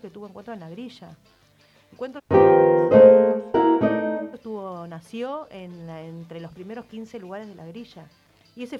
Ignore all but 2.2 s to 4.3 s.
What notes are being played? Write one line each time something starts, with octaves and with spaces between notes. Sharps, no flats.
D#3 F3 B3 G4
A3 A#3 G#4 C5 D#5
A#3 E4 F#4 A#4 F#5
A3 D#4 D5 D#5